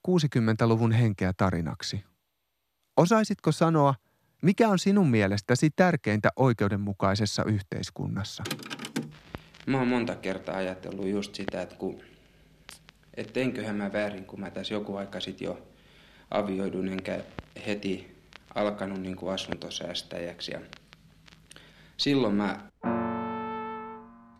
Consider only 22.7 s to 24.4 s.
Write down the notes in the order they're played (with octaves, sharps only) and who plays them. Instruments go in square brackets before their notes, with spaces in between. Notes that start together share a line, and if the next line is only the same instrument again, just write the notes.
[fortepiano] F#2 A#2 [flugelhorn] A4